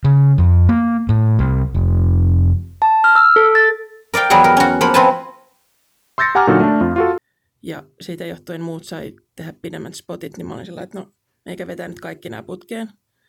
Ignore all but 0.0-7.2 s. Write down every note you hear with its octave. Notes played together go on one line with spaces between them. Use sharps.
C#3
F2
A#3
A2
C2
F1
A5
F6
E6
A4
A6
A#4 D5 F5 G5
E2 F#3 G3 F#4 G#4 F#5
A#4
C#4 F#4
F3 A#3 F#5 B5
F3 C4 F#4 B4 G#5 A5
C6 E6 G6 A6 A#6 C#7
G4 F#5 G#5 A#5 D6 F6
A#2 D3 F#3 D#4 F#4 A4
A3 D4
F2 F4
F4 F#4 A4